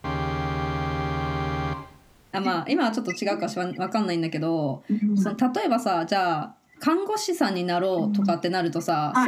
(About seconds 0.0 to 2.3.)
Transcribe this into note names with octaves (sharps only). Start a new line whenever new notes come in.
D#2 C#3 G4 C6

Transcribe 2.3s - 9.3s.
あまあ今はちょっと違うかしわわかんないんだけど、その例えばさじゃあ看護師さんになろうとかってなるとさ、はい。